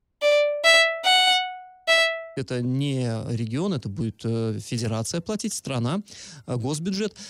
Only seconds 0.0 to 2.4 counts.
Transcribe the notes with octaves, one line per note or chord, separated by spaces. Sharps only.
D5
E5
F#5
E5